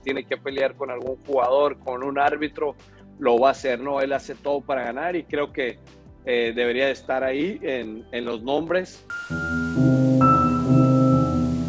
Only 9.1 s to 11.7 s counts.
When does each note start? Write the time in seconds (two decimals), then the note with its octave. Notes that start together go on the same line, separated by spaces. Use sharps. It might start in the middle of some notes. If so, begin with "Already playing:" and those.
Already playing: F6
9.30 E2
9.75 C3 D#3
10.21 E2 E6
10.66 C3 D#3
11.12 E2